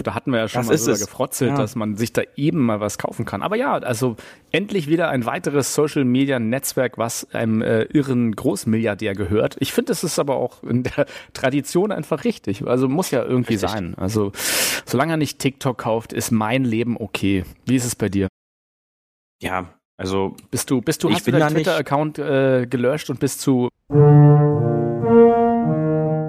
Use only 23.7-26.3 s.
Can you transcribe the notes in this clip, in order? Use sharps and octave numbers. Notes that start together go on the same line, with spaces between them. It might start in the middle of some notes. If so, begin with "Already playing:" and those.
D3
A#2
A#3
D#3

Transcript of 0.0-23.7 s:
Da hatten wir ja schon mal drüber es. gefrotzelt, Ja. dass man sich da eben mal was kaufen kann. Aber ja, also endlich wieder ein weiteres Social Media Netzwerk, was einem äh, irren Großmilliardär gehört. Ich finde, das ist aber auch in der Tradition einfach richtig. Also muss ja irgendwie Richtig. sein. Also solange er nicht TikTok kauft, ist mein Leben okay. Wie ist es bei dir? ja, also Bist du, bist du, hast du deinen Twitter-Account äh, gelöscht und bist zu